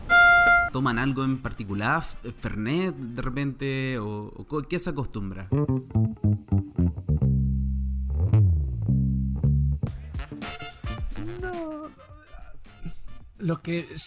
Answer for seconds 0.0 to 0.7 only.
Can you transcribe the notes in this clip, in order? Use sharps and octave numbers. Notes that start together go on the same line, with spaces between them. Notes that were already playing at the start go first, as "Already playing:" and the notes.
F5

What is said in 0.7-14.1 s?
¿Toman algo en particular? ¿Fernet de repente? ¿O, o qué se acostumbra? Lo que